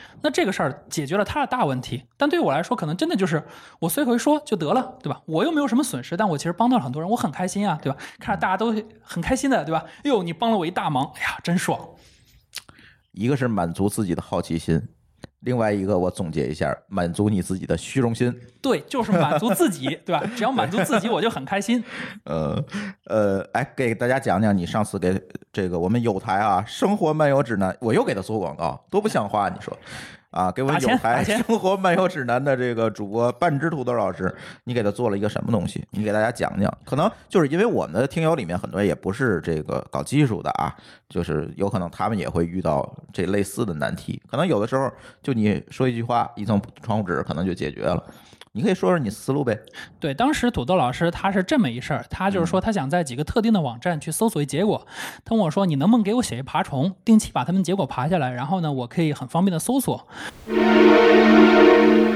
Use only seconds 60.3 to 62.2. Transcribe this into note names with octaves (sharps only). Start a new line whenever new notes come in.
A3 D#4 F4 F#4 A#4